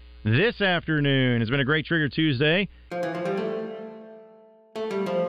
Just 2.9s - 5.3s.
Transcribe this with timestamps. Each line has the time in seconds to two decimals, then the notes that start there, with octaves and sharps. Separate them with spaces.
2.91 F3
3.03 E3
3.15 F3
3.25 G3
3.37 A3
4.76 A3
4.91 G3
5.06 F3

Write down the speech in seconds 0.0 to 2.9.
This afternoon has been a great Trigger Tuesday,